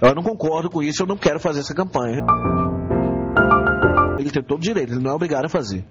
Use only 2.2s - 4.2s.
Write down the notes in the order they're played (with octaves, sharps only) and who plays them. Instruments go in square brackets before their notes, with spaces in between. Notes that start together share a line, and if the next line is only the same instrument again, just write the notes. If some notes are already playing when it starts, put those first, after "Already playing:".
Already playing: [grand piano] A#1 A#2 A#3
[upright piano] D6
[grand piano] G1 F2 C3
C2 C3 F3 A#3
[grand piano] D2 C3 G3 C4 F4 [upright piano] F6
[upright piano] D6
F6
[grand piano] F1 F2 F3 D4 G4 [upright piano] F6
[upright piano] D6